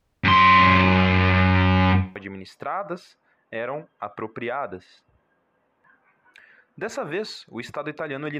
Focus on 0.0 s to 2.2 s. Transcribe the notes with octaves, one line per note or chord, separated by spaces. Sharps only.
F#2 C6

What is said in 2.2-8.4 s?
administradas eram apropriadas. Dessa vez, o Estado italiano ele